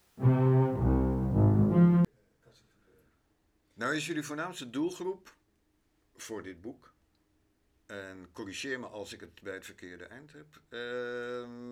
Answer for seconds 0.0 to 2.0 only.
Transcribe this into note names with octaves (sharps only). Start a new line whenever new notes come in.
C3
C2
G#1
F3